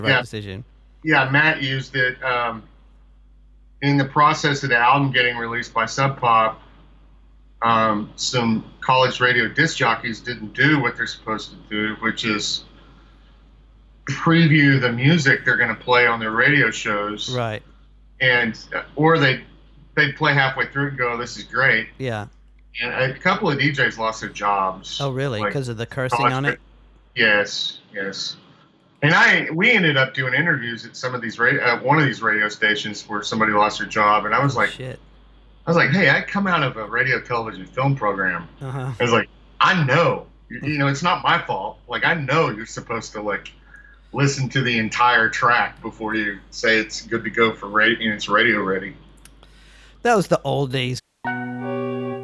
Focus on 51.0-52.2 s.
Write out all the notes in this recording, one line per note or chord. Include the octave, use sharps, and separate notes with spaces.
B2 F#5 A#5
G4 C#5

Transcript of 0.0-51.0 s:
right yeah. decision. Yeah, Matt used it um, in the process of the album getting released by Sub Pop. Um, some college radio disc jockeys didn't do what they're supposed to do, which is preview the music they're going to play on their radio shows, Right. and uh, or they they'd play halfway through and go, "This is great." Yeah. And a couple of DJs lost their jobs. Oh really? Like, Because of the cursing on it. Yes, yes. And I, we ended up doing interviews at some of these radio, at one of these radio stations where somebody lost their job, and I was like, shit. I was like, hey, I come out of a radio, television, film program. Uh huh. I was like, I know, you, you know, it's not my fault. Like, I know you're supposed to like listen to the entire track before you say it's good to go for radio, and it's radio ready. That was the old days,